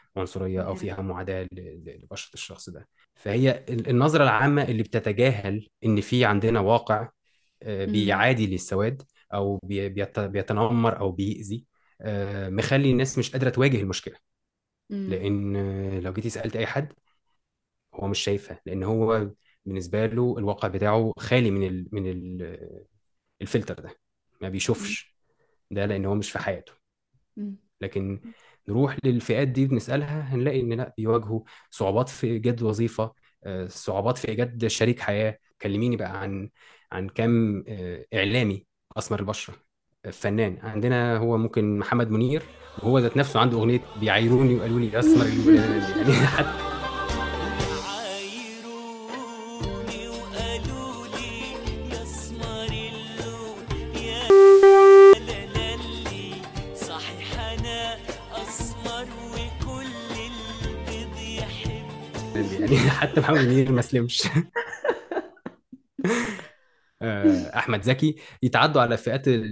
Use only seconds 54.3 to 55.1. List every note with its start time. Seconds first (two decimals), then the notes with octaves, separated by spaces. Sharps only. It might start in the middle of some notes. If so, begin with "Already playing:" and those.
Already playing: G4
54.63 G4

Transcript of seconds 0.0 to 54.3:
عنصرية أو. فيها معاداة لبشره الشخص ده فهي ال- النظرة العامة اللي بتتجاهل إن في عندنا واقع آه،. بيعادي للسواد أو بي- بيت- بيتنمر أو بيأذي آه، مخلي الناس مش قادرة تواجه المشكلة. لأن لو جيتي سالت أي حد هو مش شايفها لأن هو بالنسبة له الواقع بتاعه خالي من ال من ال الفلتر ده ما بيشوفش ده لأن هو مش في حياته. لكن نروح للفئات دي بنسألها هنلاقي إن لأ بيواجهوا صعوبات في إيجاد وظيفة آه، صعوبات في إيجاد شريك حياة. كلميني بقى عن عن كم آه، إعلامي أسمر البشرة فنان. عندنا هو ممكن محمد منير وهو ذات نفسه عنده أغنية بيعايروني وقالوا لي أسمر يعني حتى